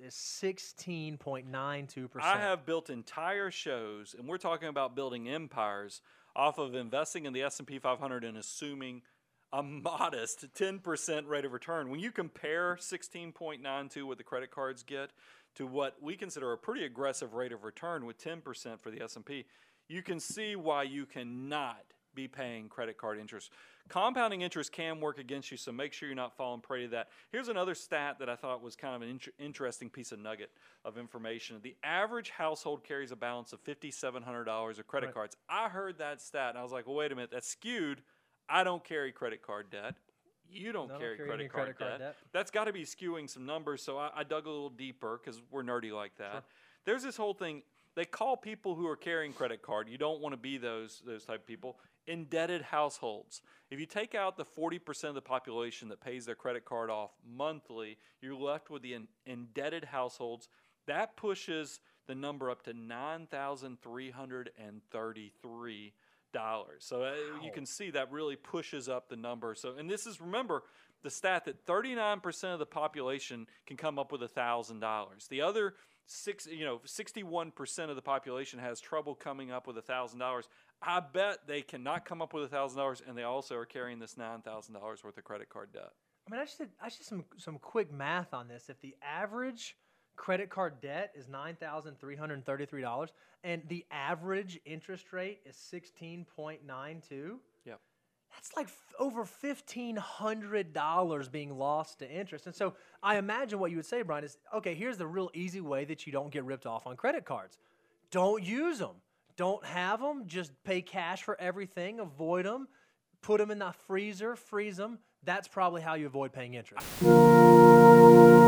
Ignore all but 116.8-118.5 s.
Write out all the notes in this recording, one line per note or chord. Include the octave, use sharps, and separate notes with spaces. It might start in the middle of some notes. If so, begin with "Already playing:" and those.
D3 F3 A#3 F4 A#4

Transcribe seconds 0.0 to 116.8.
is sixteen point nine two percent. I have built entire shows, and we're talking about building empires off of investing in the S&P 500 and assuming a modest 10% rate of return. When you compare 16.92 what the credit cards get to what we consider a pretty aggressive rate of return with 10% for the S&P, you can see why you cannot be paying credit card interest. Compounding interest can work against you, so make sure you're not falling prey to that. Here's another stat that I thought was kind of an inter- interesting piece of nugget of information. The average household carries a balance of $5,700 of credit Right. cards. I heard that stat and I was like, well, wait a minute, that's skewed. I don't carry credit card debt. You don't No, don't carry, carry credit, card, credit card debt. debt. That's got to be skewing some numbers. So I, I dug a little deeper because we're nerdy like that. There's this whole thing. They call people who are carrying credit card. You don't want to be those those type of people. Indebted households. If you take out the 40% of the population that pays their credit card off monthly, you're left with the in, indebted households. That pushes the number up to nine thousand three hundred and thirty-three dollars. So uh, you can see that really pushes up the number. So, and this is remember the stat that 39% of the population can come up with thousand dollars. The other six you know 61% of the population has trouble coming up with $1000 i bet they cannot come up with $1000 and they also are carrying this $9000 worth of credit card debt. I mean i just did i just did some some quick math on this. If the average credit card debt is $9333 and the average interest rate is 16.92 that's like f- over fifteen hundred dollars being lost to interest. And so I imagine what you would say, Brian, is okay. Here's the real easy way that you don't get ripped off on credit cards. Don't use them. Don't have them. Just pay cash for everything. Avoid them. Put them in the freezer. Freeze them. That's probably how you avoid paying interest.